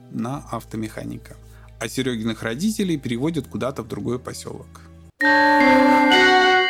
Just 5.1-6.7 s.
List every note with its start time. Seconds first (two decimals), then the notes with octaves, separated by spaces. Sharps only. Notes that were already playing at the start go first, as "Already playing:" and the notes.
5.21 D4 C#5 G6 A#6
5.60 C4 C7
6.12 F#4 F#5 A#6 C7 F#7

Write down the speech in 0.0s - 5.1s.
на автомеханика. А Серегиных родителей переводят куда-то в другой поселок.